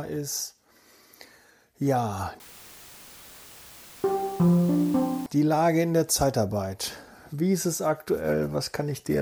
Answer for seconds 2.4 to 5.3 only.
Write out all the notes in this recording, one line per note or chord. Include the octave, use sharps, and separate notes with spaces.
G4
F3
D4
C4